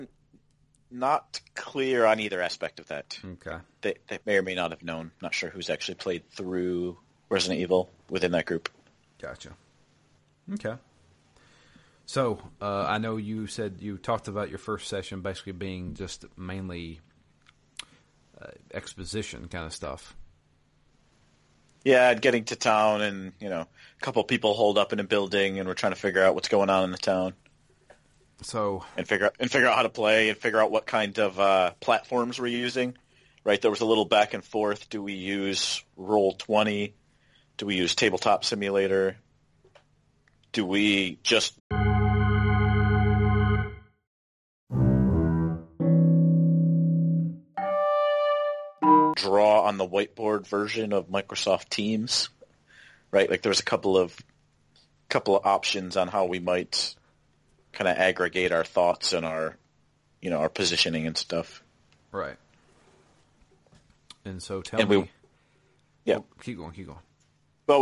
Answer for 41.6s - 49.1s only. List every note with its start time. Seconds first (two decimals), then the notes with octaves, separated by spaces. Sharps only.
41.71 D2 G#2 G#4 F#5 C6
44.73 C2
45.10 E2
45.80 E3 C4 D4 C#5
47.57 D5 G5
48.82 D#3 D#4 G5 B5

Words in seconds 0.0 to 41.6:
n- not clear on either aspect of that. Okay. They, they may or may not have known. Not sure who's actually played through Resident Evil within that group. Gotcha. Okay. So, uh, I know you said you talked about your first session basically being just mainly uh, exposition kind of stuff. Yeah, getting to town and, you know, a couple people hold up in a building and we're trying to figure out what's going on in the town So, and figure out, and figure out how to play and figure out what kind of uh, platforms we're using. Right, there was a little back and forth. Do we use Roll Twenty? Do we use Tabletop Simulator? Do we just